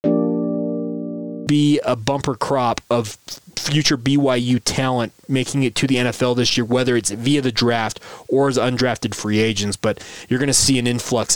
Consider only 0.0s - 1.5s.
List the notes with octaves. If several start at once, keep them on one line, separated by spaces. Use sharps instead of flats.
F3 A#3 D4 G4 D5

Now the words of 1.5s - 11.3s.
be a bumper crop of future BYU talent making it to the NFL this year, whether it's via the draft or as undrafted free agents. But you're going to see an influx